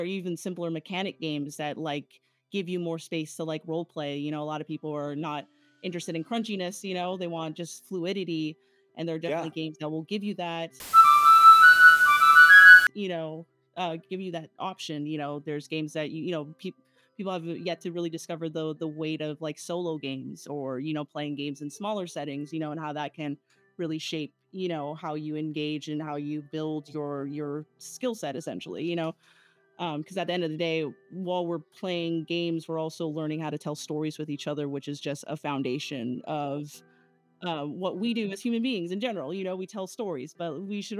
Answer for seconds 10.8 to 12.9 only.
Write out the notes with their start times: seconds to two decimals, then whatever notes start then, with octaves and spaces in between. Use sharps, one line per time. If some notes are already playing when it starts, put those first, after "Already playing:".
10.94 E6
11.03 D6
11.24 E6
11.43 E6
11.62 F#6
11.77 F#6
12.06 D6
12.20 E6
12.35 F#6
12.49 G#6
12.63 F#6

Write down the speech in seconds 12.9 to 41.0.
you know uh give you that option you know. There's games that you, you know people people have yet to really discover the the weight of like solo games or you know playing games in smaller settings you know and how that can really shape you know how you engage and how you build your your skill set essentially you know. Um because at the end of the day while we're playing games we're also learning how to tell stories with each other which is just a foundation of uh, what we do as human beings in general you know we tell stories but we should